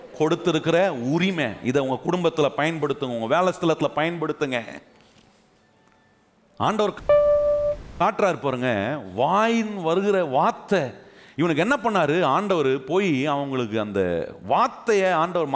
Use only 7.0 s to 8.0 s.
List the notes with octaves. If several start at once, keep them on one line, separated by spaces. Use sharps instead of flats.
D5